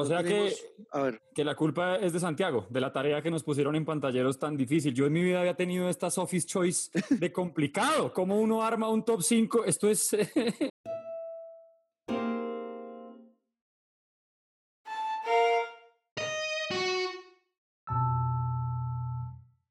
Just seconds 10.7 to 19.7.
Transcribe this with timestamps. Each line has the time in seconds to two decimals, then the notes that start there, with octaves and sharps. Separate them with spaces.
10.86 E5
12.08 A#3 C4 D#4 G4 G#4 A#4
14.87 A5
15.23 A#4 F5
16.18 D#5
16.71 F#4
17.87 F2 B2 A5 E6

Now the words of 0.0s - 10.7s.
o sea que, a ver. que la culpa es de Santiago, de la tarea que nos pusieron en pantalleros tan difícil. Yo en mi vida había tenido estas Office Choice de complicado. ¿Cómo uno arma un top 5? Esto es